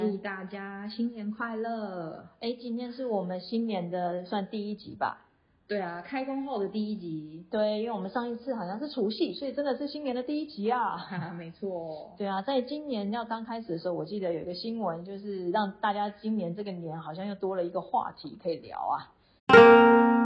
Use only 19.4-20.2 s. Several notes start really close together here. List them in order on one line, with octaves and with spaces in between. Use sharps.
C4 A#4 A#3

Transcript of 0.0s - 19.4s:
祝大家新年快乐。哎，今天是我们新年的算第一集吧？对啊，开工后的第一集。对，因为我们上一次好像是除夕，所以真的是新年的第一集啊。哈哈，没错。对啊，在今年要刚开始的时候，我记得有一个新闻，就是让大家今年这个年好像又多了一个话题可以聊啊，